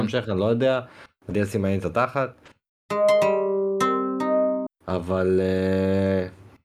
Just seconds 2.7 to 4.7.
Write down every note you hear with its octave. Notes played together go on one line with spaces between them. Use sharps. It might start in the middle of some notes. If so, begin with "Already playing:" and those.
G#3
C6
G3
C4
D#4